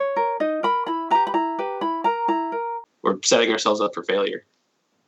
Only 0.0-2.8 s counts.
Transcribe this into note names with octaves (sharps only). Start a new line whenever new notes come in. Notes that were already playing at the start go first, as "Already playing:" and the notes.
Already playing: C#5
A#4
D#4 D#5
A#4 B5
E4 B5
G4 B4 A#5
B5
E4 A#5
G4 B4
E4 B5
A#4 A#5
E4 A#5
A#4